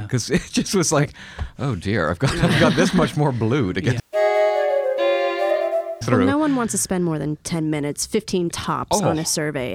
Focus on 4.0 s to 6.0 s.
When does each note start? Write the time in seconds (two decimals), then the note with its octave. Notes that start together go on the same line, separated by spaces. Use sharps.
4.13 F#4 G#4 D#5
4.34 D#5
4.55 D5
4.69 C#5
4.83 C5
4.97 F4 G4 C#5
5.39 D5
5.50 D#5
5.61 E5
5.71 E5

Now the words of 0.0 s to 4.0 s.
because it just was like, oh dear, I've got I've got this much more blue to get Yeah.